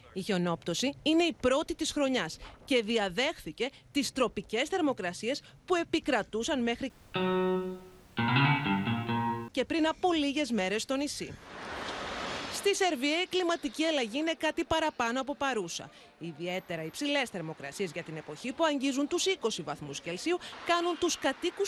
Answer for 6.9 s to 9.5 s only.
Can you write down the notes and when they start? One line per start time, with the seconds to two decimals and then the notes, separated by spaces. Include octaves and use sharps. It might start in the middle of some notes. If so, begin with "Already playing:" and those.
7.16 F#3
8.19 A#2
8.28 B2
8.36 C#3
8.45 D3
8.66 G2
8.87 A#2
9.09 A#2